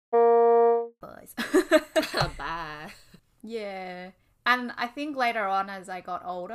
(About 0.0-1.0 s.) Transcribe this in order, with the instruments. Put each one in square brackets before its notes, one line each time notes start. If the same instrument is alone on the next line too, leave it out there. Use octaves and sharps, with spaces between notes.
[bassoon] A#3